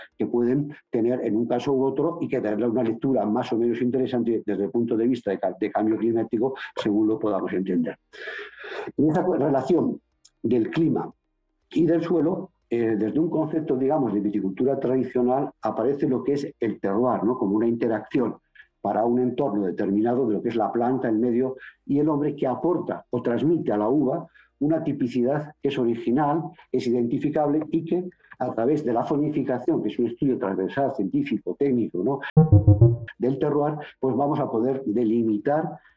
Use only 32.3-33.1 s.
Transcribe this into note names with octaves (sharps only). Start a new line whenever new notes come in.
D#3
G#2
G#2
A#2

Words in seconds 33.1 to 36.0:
del terroir, pues vamos a poder delimitar